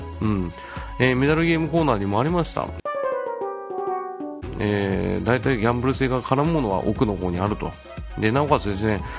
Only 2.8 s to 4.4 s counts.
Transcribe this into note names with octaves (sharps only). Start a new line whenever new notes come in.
D5
C#5
C5
B4
A#4
G4
F#4
G4
F#4
D4